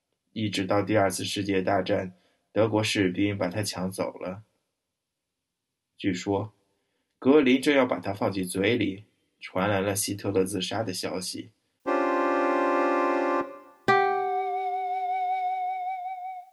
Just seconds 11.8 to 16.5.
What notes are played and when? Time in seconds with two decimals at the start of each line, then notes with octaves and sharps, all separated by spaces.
11.87 C#4 D4 F4 G4 C5
13.88 G4 F#5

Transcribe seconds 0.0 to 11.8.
一直到第二次世界大战，德国士兵把它抢走了。据说，格林正要把它放进嘴里，传来了希特勒自杀的消息，